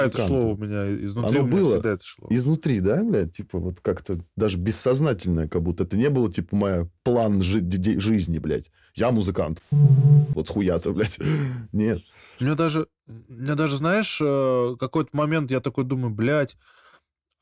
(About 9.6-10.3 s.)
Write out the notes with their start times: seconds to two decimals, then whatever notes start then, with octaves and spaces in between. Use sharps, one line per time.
9.72 D3
9.84 C3
9.97 D3